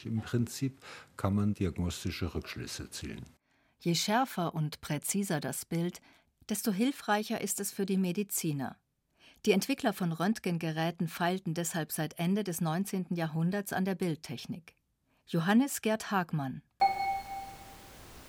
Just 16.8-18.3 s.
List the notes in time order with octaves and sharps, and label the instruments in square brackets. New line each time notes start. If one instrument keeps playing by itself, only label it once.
[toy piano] G5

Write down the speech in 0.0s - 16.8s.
im Prinzip, kann man diagnostische Rückschlüsse zielen. Je schärfer und präziser das Bild, desto hilfreicher ist es für die Mediziner. Die Entwickler von Röntgengeräten feilten deshalb seit Ende des 19. Jahrhunderts an der Bildtechnik. Johannes Gerd Hagmann.